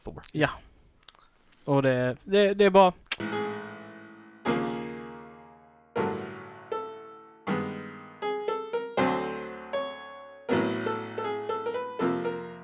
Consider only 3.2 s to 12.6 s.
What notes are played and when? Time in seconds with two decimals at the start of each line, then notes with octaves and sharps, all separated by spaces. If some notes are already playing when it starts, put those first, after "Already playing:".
Already playing: A1 G#2 E3
3.32 G#4
4.45 D#2 C#3 F3 A#3 G#4
5.96 A1 G2 D3 F#3 A3 A#4
6.72 A4
7.47 G2 D#3 G#3 B3
8.22 G#4
8.48 A4
8.73 A#4
8.97 D2 D3 F#3 A3 C4 C5
9.73 C#5
10.49 A1 A2 F#3 B3 A#4
10.86 A4
11.18 A4
11.24 G#4
11.49 A4
11.66 A#4
11.74 B4
11.99 F2 C3 F3 A#3 A4
12.25 A#4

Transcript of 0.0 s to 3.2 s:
Thor. och det, det, det är bara